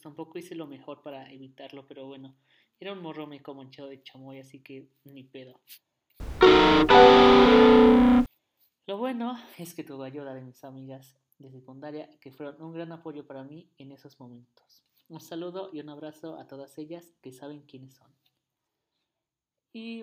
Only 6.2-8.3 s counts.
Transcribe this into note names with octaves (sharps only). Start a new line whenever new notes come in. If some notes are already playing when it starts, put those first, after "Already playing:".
D#4 F#4 A4 A#4
B3 C#4 G4 B4 F#5 A5
A4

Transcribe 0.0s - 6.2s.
tampoco hice lo mejor para evitarlo, pero bueno, era un morro meco manchado de chamoy, así que ni pedo.